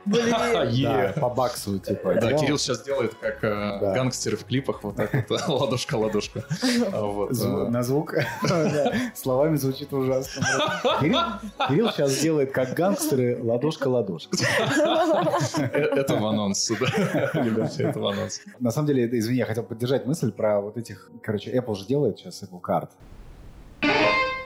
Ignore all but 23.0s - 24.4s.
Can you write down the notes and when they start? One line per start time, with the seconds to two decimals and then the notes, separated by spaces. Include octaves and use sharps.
23.84 D4
23.89 G#4
23.94 A4
23.99 D#4
24.04 C5